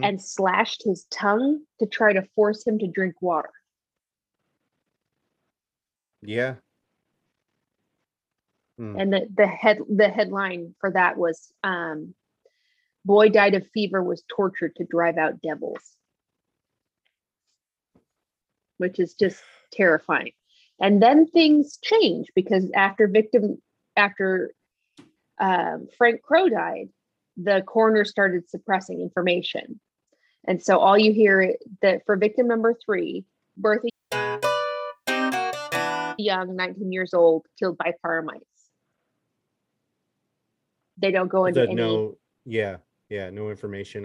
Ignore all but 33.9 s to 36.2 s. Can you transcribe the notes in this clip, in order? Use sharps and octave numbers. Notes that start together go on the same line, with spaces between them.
B2 G#3 B4
B4 D5
C4 D#4 G4 D5
A#3 F#4
D4
E3 B3 D4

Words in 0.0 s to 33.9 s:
and slashed his tongue to try to force him to drink water. Yeah. Hmm. and the the head the headline for that was um boy died of fever was tortured to drive out devils which is just terrifying. And then things change because after victim after um, frank crow died the coroner started suppressing information. And so all you hear that for victim number three bertha